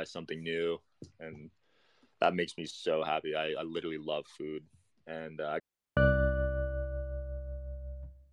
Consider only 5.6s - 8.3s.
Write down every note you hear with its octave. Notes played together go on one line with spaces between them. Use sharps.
C2 D5 F#6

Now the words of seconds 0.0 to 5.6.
something new, and that makes me so happy. I, I literally love food, and uh, I